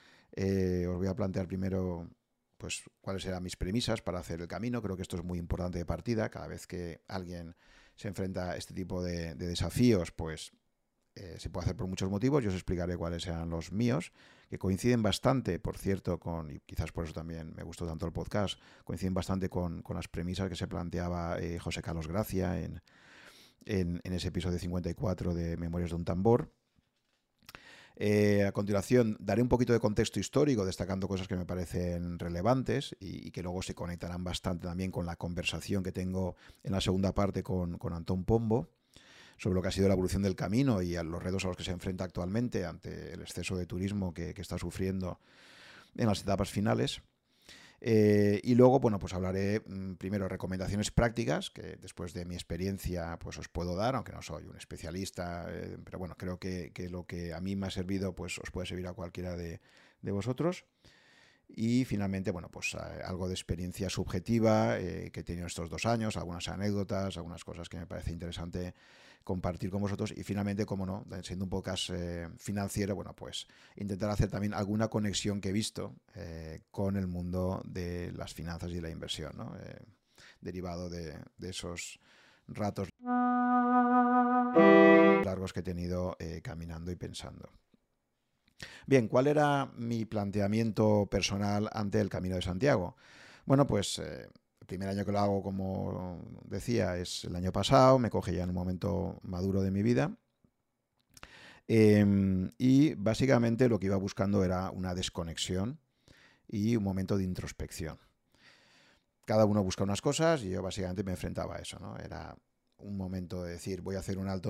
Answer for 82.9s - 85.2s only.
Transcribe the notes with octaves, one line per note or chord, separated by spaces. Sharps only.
B3
E3 G3